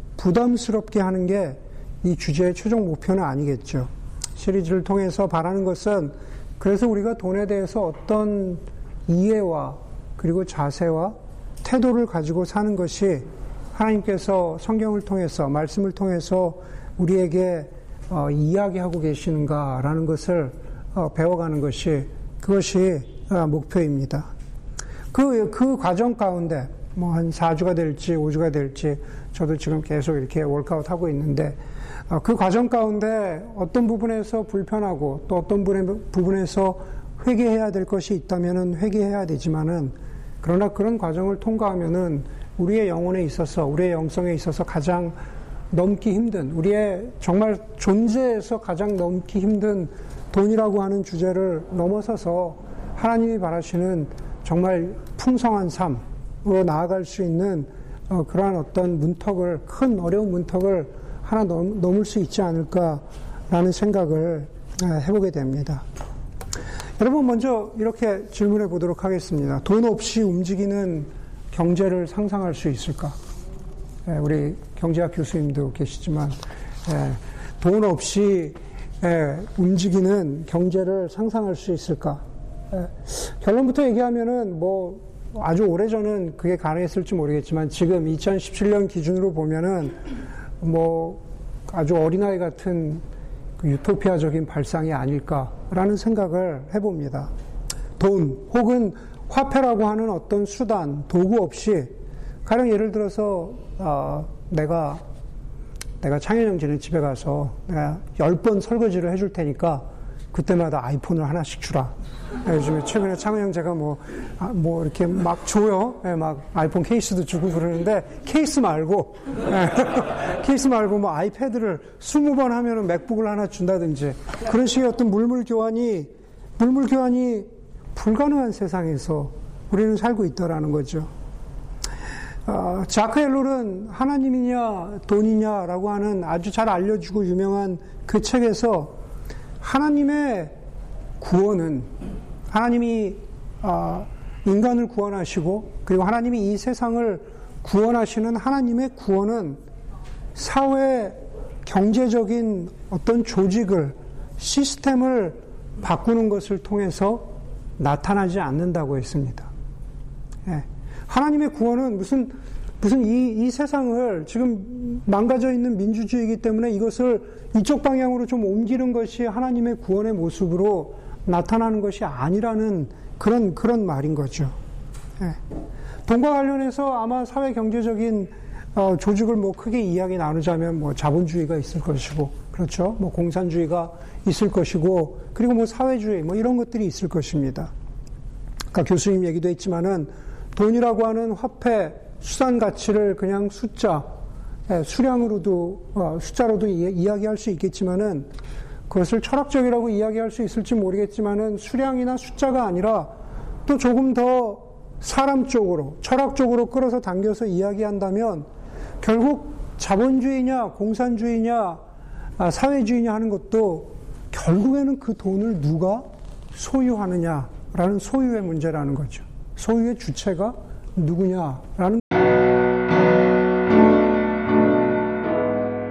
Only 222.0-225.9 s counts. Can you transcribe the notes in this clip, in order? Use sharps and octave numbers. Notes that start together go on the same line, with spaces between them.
B1 B2 F#3 B3
B1 B2 F#3 B3
B1 B2 A3 D4
B1 B2 A3 D4
G#2 G#3 B3 E4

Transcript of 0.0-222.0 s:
부담스럽게 하는 게이 주제의 최종 목표는 아니겠죠. 시리즈를 통해서 바라는 것은 그래서 우리가 돈에 대해서 어떤 이해와 그리고 자세와 태도를 가지고 사는 것이 하나님께서 성경을 통해서 말씀을 통해서 우리에게 어, 이야기하고 계시는가라는 것을 어, 배워가는 것이 그것이 어, 목표입니다. 그, 그 과정 가운데 뭐한 4주가 될지 5주가 될지 저도 지금 계속 이렇게 월카웃 하고 있는데 어, 그 과정 가운데 어떤 부분에서 불편하고 또 어떤 부분에서 회개해야 될 것이 있다면은 회개해야 되지만은 그러나 그런 과정을 통과하면은 우리의 영혼에 있어서 우리의 영성에 있어서 가장 넘기 힘든 우리의 정말 존재에서 가장 넘기 힘든 돈이라고 하는 주제를 넘어서서 하나님이 바라시는 정말 풍성한 삶으로 나아갈 수 있는 어, 그러한 어떤 문턱을 큰 어려운 문턱을 하나 넘, 넘을 수 있지 않을까라는 생각을 아, 해보게 됩니다. 여러분 먼저 이렇게 질문해 보도록 하겠습니다. 돈 없이 움직이는 경제를 상상할 수 있을까? 예, 우리 경제학 교수님도 계시지만 예, 돈 없이 예, 움직이는 경제를 상상할 수 있을까? 결론부터 얘기하면은 뭐 아주 오래 전은 그게 가능했을지 모르겠지만 지금 2017년 기준으로 보면은 뭐 아주 어린아이 같은 그 유토피아적인 발상이 아닐까라는 생각을 해봅니다. 돈 혹은 화폐라고 하는 어떤 수단, 도구 없이 가령 예를 들어서 어, 내가 내가 지는 집에 가서 내가 열번 설거지를 해줄 테니까 그때마다 아이폰을 하나씩 주라. 요즘에 최근에 형 제가 뭐, 아, 뭐 이렇게 막 줘요. 네, 막 아이폰 케이스도 주고 그러는데 케이스 말고, 네, 케이스 말고 뭐 아이패드를 20번 하면은 맥북을 하나 준다든지 그런 식의 어떤 물물 교환이, 물물 교환이 불가능한 세상에서 우리는 살고 있다라는 거죠. 어, 자크 엘롤은 하나님이냐 돈이냐라고 하는 아주 잘 알려주고 유명한 그 책에서 하나님의 구원은 하나님이 어, 인간을 구원하시고 그리고 하나님이 이 세상을 구원하시는 하나님의 구원은 사회 경제적인 어떤 조직을 시스템을 바꾸는 것을 통해서 나타나지 않는다고 했습니다. 예. 하나님의 구원은 무슨 무슨 이, 이 세상을 지금 망가져 있는 민주주의이기 때문에 이것을 이쪽 방향으로 좀 옮기는 것이 하나님의 구원의 모습으로 나타나는 것이 아니라는 그런, 그런 말인 거죠. 예. 돈과 관련해서 아마 사회 경제적인 어, 조직을 뭐 크게 이야기 나누자면 뭐 자본주의가 있을 것이고, 그렇죠. 뭐 공산주의가 있을 것이고, 그리고 뭐 사회주의 뭐 이런 것들이 있을 것입니다. 아까 교수님 얘기도 했지만은 돈이라고 하는 화폐, 수산 가치를 그냥 숫자, 예, 수량으로도, 어, 숫자로도 이야기할 수 있겠지만은 그것을 철학적이라고 이야기할 수 있을지 모르겠지만은 수량이나 숫자가 아니라 또 조금 더 사람 쪽으로, 철학 쪽으로 끌어서 당겨서 이야기한다면 결국 자본주의냐, 공산주의냐, 아, 사회주의냐 하는 것도 결국에는 그 돈을 누가 소유하느냐라는 소유의 문제라는 거죠. 소유의 주체가 누구냐라는